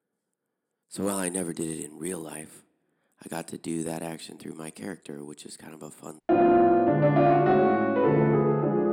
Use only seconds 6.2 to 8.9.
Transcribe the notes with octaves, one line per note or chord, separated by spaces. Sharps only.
A2 F3 B3 D4 F4
D3 G#3 D4
D4
F4
F#4
A2 G#3 C#4 F#4
B4
D3 F3 A3 A4
G#4
F3 G#3 D4 G#4